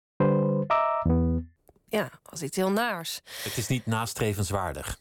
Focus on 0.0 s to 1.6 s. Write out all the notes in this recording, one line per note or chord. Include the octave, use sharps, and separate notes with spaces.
D3 G3 B4 C5
D#5 E5 A#5 D6 E6
E2 B3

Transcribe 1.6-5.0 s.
ja, als iets heel naars. Het is niet nastrevenswaardig.